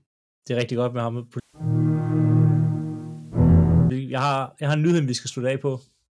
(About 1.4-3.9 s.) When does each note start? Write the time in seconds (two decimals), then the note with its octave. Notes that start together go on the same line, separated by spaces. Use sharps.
1.57 A#2 D#3
3.35 F1 E2 B2